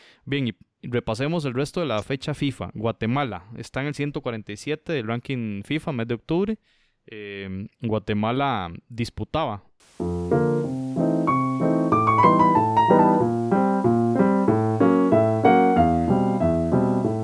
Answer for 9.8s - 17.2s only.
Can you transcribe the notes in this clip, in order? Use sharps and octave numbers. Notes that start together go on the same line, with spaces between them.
F2
D3 F3 A#3
C3
E3 A3 C4 D#4
C3 C#6
E3 A3 C4 D#4
A2 D6
C#6
B5
E3 G3 B3 D#4 C6
B5
A2 A5
A#5
E3 G3 B3 D#4
A5
A#2
G3 C4
A#2
G3 C4
A2
F#3 A#3 C#4
A2 E5
F#3 A#3 C#4 F#5
E2 F5
B2 G3 C4
E2 E5
B2 G3 C4
A2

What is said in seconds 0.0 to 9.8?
Bien, y repasemos el resto de la fecha FIFA. Guatemala está en el 147 del ranking FIFA, mes de octubre. Eh, Guatemala disputaba